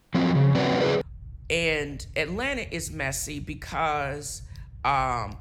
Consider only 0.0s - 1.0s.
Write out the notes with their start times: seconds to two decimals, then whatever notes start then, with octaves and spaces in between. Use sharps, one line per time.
0.14 F3 F#3 C4
0.35 C#3
0.55 F#3 C4 C#4 F#4 B4 D5
0.80 G#4 B4 D5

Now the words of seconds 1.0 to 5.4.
And Atlanta is messy because um,